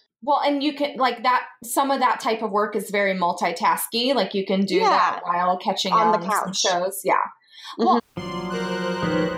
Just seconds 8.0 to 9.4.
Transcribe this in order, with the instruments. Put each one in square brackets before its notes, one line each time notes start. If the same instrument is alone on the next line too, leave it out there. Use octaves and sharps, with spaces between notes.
[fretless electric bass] F#1 [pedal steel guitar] F3 F#3 D5 [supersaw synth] C6
[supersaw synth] A#4 C5 F#6
[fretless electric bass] F1 A#1 F3 [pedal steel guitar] G#3 C#5 G5 [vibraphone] D#4 B4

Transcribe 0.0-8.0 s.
Well, and you can like that. Some of that type of work is very multitasky. Like you can do Yeah. that while catching On on the some couch. shows. Yeah. Well, Mhm.